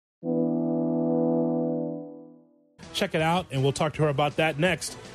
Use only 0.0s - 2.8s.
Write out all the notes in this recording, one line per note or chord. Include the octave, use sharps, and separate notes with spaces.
E3 B3 D4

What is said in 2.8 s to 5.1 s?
Check it out, and we'll talk to her about that next.